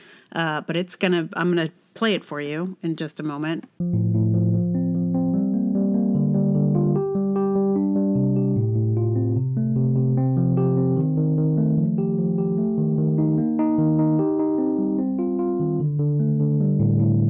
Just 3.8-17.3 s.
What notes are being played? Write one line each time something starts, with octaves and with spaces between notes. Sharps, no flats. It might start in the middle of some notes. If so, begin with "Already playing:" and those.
Already playing: F3
A2
A2
F3
F3
C4
F3
C4
G3
A#3
G3
A#3
D3
G3
D3
F4
G4
G3
G4
G3
D4
G3
C3
G4
A2
A2
F4
C4
C3
A3
C3
C3
C4
F3
G4
C4
D#3
D#3
D#3
A3
F3
G4
F3
G4
A3
D#3
D#3
D#4
A#3
D#4
D#3
D#4
G4
D#4
C4
G3
C4
F4
F4
D#3
D3
D3
A3
D3
G3
A2
A2